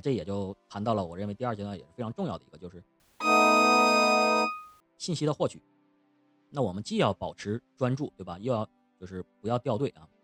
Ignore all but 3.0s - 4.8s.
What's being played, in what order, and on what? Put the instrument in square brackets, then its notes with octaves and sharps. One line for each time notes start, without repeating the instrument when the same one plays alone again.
[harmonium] A3 B3 D#4 [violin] D#6